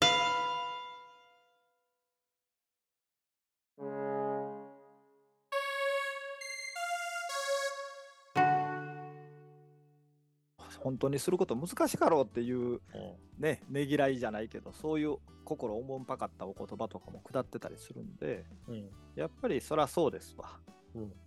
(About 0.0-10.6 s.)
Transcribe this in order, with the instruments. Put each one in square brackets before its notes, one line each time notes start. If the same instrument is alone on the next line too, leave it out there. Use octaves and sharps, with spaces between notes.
[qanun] B4 [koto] F5
[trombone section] C#3 G#3
[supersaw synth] C#5
C7
F5
C#5
[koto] D3 F#4